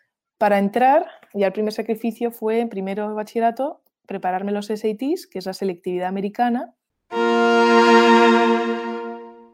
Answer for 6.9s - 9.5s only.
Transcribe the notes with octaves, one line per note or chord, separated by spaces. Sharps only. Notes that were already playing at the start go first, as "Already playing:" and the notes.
A#3 F4 A#4